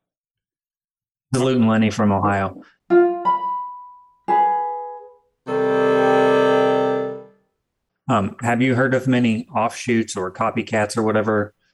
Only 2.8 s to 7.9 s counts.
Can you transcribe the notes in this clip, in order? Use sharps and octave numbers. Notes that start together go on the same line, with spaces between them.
F4
B5
G#4 B4
C3 D#3 G3 A4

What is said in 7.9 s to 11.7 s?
Um, have you heard of many offshoots or copycats or whatever